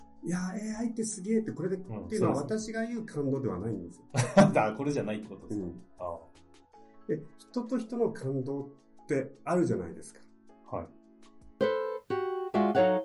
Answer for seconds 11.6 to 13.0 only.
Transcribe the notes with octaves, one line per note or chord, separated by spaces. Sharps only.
A4 B4 C5
F#4 G4
G#3 F4 F#4 D5 E5 G#5
F#3 D#4 A4 C#5 F5 F#5